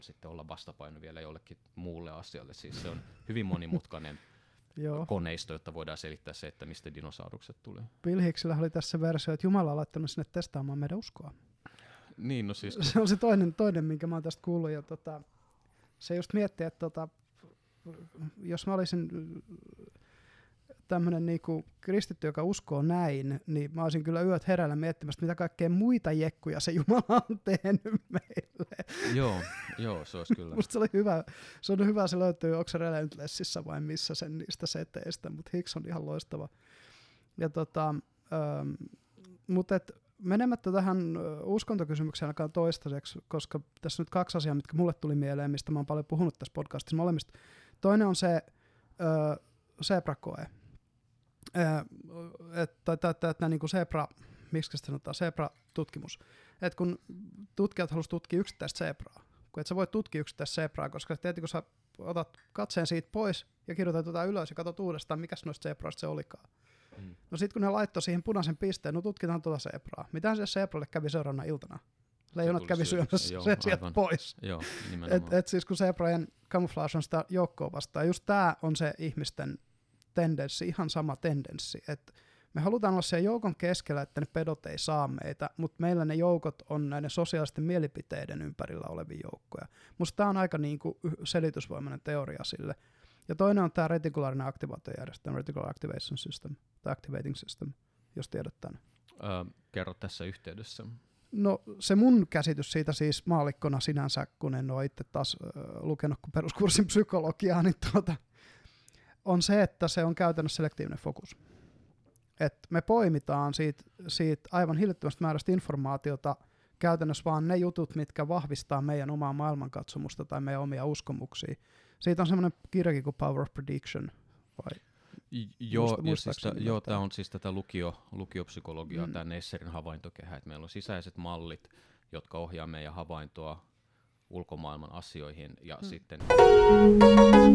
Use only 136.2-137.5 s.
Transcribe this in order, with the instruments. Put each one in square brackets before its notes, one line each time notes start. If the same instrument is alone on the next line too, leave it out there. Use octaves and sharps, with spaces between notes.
[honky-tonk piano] B4
[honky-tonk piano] F#4 A#4 [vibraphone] G#4
[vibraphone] G#3
[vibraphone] G#3 [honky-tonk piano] A#4 C#5
[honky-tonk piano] A#4 C#5
[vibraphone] C#4 [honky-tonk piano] G#4 B4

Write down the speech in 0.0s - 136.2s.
sitten olla vastapaino vielä jollekin muulle asialle. Siis se on hyvin monimutkainen koneisto, jotta voidaan selittää se, että mistä dinosaurukset tuli. Bill Hicksillä oli tässä versio, että Jumala on laittanut sinne testaamaan meidän uskoa. Niin, no siis... Se on se toinen, toinen minkä mä oon tästä kuullut. Ja tota, se just miettii, että tota, jos mä olisin tämmöinen niinku kristitty, joka uskoo näin, niin mä olisin kyllä yöt herällä miettimässä, mitä kaikkea muita jekkuja se Jumala on tehnyt meille. Joo, joo se olisi kyllä. Musta se oli hyvä, se on hyvä, se löytyy, onko se Relentlessissa vai missä sen niistä seteistä, mutta Hicks on ihan loistava. Ja tota, ähm, mutta et, menemättä tähän uskontokysymykseen ainakaan toistaiseksi, koska tässä nyt kaksi asiaa, mitkä mulle tuli mieleen, mistä mä oon paljon puhunut tässä podcastissa molemmista. Toinen on se ö, Zebra-koe. Että että niin kuin Zebra, miksi se sanotaan, Zebra-tutkimus. Että kun tutkijat halusivat tutkia yksittäistä Zebraa, kun et sä voi tutkia yksittäistä Zebraa, koska tietysti kun sä otat katseen siitä pois ja kirjoitat jotain ylös ja katsot uudestaan, mikä noista Zebraista se olikaan. Mm. No sitten kun ne laittoi siihen punaisen pisteen, no tutkitaan tuota Zebraa. Mitähän se Zebralle kävi seuraavana iltana? Leijonat kävi syömässä sen sieltä pois. Joo, et, et siis kun Zebrajen camouflage on sitä joukkoa vastaan, just tämä on se ihmisten tendenssi, ihan sama tendenssi, että me halutaan olla siellä joukon keskellä, että ne pedot ei saa meitä, mutta meillä ne joukot on näiden sosiaalisten mielipiteiden ympärillä olevia joukkoja. Musta tämä on aika niin kuin selitysvoimainen teoria sille. Ja toinen on tämä retikulaarinen aktivaatiojärjestelmä, reticular activation system, tai activating system, jos tiedät tämän. Öö, kerro tässä yhteydessä. No se mun käsitys siitä siis maalikkona sinänsä, kun en ole itse taas äh, lukenut kuin peruskurssin psykologiaa, niin tuota, on se, että se on käytännössä selektiivinen fokus. Et me poimitaan siitä, siitä aivan hillittömästä määrästä informaatiota käytännössä vaan ne jutut, mitkä vahvistaa meidän omaa maailmankatsomusta tai meidän omia uskomuksia. Siitä on semmoinen kirjakin kuin Power of Prediction. Vai? Joo, ja siis joo tämä on siis tätä lukio, lukiopsykologiaa, mm. tämä Nesserin havaintokehä, että meillä on sisäiset mallit, jotka ohjaa meidän havaintoa ulkomaailman asioihin, ja mm. sitten